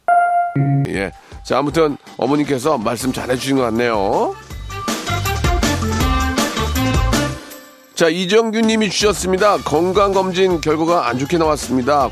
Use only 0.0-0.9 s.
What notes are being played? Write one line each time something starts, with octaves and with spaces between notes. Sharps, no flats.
F5
C#3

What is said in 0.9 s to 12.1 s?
예. 자, 아무튼 어머님께서 말씀 잘 해주신 것 같네요. 자, 이정규 님이 주셨습니다. 건강 검진 결과가 안 좋게 나왔습니다.